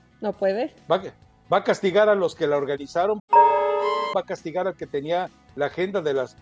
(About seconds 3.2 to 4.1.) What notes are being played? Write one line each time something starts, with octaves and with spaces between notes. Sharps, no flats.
G#4 A4 D5 A#5
B5 C6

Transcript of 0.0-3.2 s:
no puede. ¿Va, va a castigar a los que la organizaron?